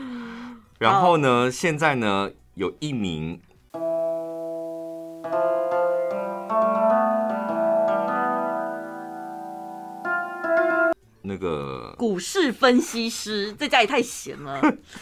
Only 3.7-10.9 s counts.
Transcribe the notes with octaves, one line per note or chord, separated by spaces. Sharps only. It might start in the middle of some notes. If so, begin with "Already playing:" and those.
E3
E3
F3
F3
G3
A3
G3
A3
B3
G3
E3
G3
B3
F4
E4
F4
E4